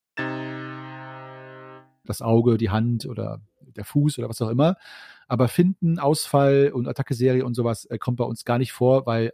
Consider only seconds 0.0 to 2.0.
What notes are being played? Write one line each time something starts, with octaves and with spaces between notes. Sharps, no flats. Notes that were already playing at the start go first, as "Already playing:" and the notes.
C3 D#4 G#6 A6 E7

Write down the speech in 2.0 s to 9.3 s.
das Auge, die Hand oder der Fuß oder was auch immer. Aber Finden, Ausfall und Attacke-Serie und sowas äh, kommt bei uns gar nicht vor, weil